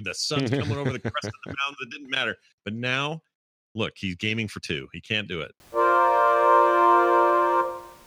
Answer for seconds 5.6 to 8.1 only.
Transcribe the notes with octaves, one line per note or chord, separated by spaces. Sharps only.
F4 A#4 C5 D5